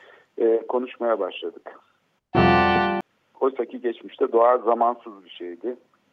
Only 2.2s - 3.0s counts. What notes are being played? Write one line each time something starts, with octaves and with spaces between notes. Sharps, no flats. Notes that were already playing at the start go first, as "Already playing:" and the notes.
F2 C3 F#3 G3 F4 G4 F#5 A5